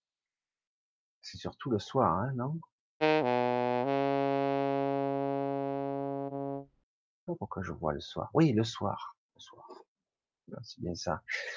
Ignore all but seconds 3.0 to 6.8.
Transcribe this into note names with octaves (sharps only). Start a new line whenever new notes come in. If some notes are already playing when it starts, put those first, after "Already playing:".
Already playing: D#3
B2
C#3
C#3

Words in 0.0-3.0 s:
c'est surtout le soir, hein, non?